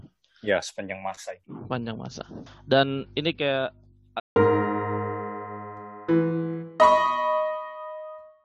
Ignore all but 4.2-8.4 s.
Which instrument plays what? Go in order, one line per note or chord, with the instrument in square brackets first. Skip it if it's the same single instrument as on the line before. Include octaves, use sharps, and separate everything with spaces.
[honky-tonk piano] G#2 [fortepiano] A#4
[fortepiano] E3
[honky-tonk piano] D#5 B5 C#6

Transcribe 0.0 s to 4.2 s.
Ya, sepanjang masa. Panjang masa. Dan ini kayak